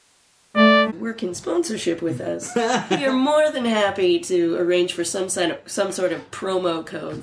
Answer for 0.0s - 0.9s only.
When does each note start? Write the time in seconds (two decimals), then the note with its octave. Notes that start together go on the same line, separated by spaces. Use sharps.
0.57 A3 D5